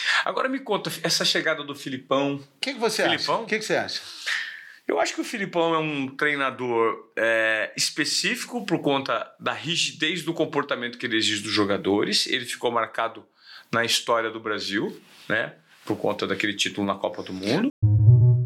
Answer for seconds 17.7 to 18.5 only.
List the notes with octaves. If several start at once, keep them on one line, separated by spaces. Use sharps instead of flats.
G#2
G#2
B2
B2